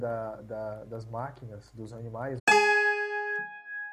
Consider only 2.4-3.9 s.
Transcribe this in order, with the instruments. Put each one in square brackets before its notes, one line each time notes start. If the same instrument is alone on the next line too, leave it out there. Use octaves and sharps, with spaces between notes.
[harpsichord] G#4 A5 [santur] G#5